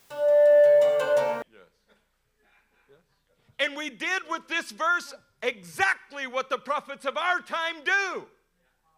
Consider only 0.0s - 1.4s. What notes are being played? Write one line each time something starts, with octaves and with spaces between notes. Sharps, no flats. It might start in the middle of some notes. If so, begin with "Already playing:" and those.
D4
D4
D4
D3
D#3 D5
D4 C5
A#3 A4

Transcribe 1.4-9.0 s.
Yes. yes. And we did with this verse exactly what the prophets of our time do.